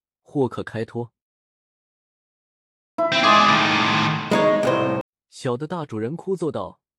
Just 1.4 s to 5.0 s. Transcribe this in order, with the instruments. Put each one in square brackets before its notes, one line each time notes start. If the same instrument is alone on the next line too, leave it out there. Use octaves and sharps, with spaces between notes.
[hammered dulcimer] E4
[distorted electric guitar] C4
[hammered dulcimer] G#3 D#5 D6 [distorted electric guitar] G#4 D5
[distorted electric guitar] A2 D#3
[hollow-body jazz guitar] G#3 D#4 C#5
C2 A2 C5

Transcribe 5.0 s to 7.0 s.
小的大主人哭奏道